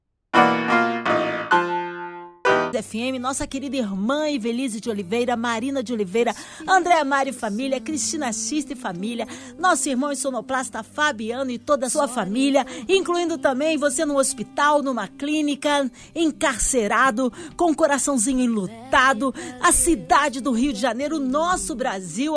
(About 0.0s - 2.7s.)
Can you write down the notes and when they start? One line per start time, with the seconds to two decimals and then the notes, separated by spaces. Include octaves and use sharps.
0.34 B2 E3 A#3 D5 F#5
0.68 B2 A#3 F4
1.06 A1 A#2 D#4
1.51 F3 A5 C6 F#6
2.45 E2 D#4 G4 B4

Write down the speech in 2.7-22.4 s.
FM, nossa querida irmã Evelise de Oliveira, Marina de Oliveira, André Mário Família, Cristina Xista e família, nosso irmão e sonoplasta Fabiano e toda a sua família, incluindo também você no hospital, numa clínica, encarcerado, com o coraçãozinho enlutado, a cidade do Rio de Janeiro, nosso Brasil,